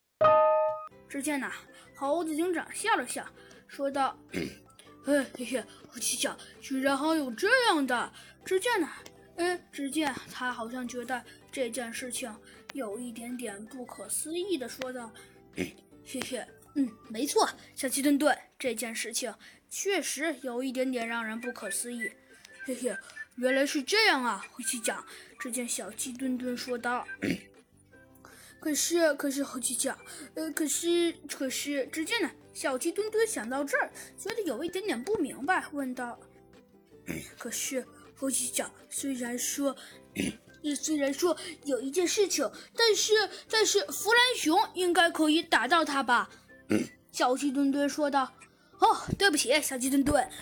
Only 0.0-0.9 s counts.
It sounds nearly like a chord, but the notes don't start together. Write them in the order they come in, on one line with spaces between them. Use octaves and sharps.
D#5 D#6 A5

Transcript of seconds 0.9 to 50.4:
只见呢，猴子警长笑了笑，说道：“嘿 嘿嘿，猴子警长，居然还有这样的。”只见呢。嗯，只见他好像觉得这件事情有一点点不可思议的说道：“谢谢，嗯，没错，小鸡墩墩，这件事情确实有一点点让人不可思议。”嘿嘿，原来是这样啊！回去讲。只见小鸡墩墩说道：“可是，可是，回去讲，呃，可是，可是，只见呢，小鸡墩墩想到这儿，觉得有一点点不明白，问道：可是？”猴子讲，虽然说，虽然说有一件事情，但是但是弗兰熊应该可以打到他吧？小鸡墩墩说道。哦，对不起，小鸡墩墩。